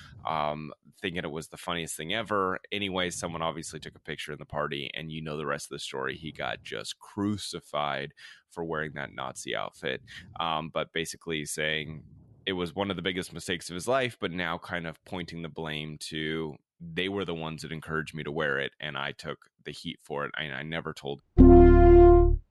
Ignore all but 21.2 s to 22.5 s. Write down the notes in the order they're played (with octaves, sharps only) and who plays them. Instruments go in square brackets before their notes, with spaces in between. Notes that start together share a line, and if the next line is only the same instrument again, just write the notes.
[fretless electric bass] D1 C4 [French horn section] F4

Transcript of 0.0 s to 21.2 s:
um, thinking it was the funniest thing ever. Anyway, someone obviously took a picture in the party, and you know the rest of the story. He got just crucified for wearing that Nazi outfit, um, but basically saying it was one of the biggest mistakes of his life, but now kind of pointing the blame to they were the ones that encouraged me to wear it, and I took the heat for it. And I never told